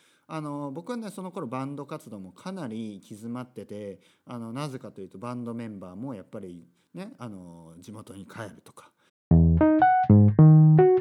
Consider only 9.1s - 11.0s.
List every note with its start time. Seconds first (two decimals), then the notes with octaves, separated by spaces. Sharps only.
9.31 E2
9.61 D#4
9.82 F#5
10.10 G#2
10.39 D#3
10.79 F#4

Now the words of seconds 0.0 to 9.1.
あの僕はねその頃バンド活動もかなり行き詰まっててあのなぜかというとバンドメンバーもやっぱりねあの地元に帰るとか。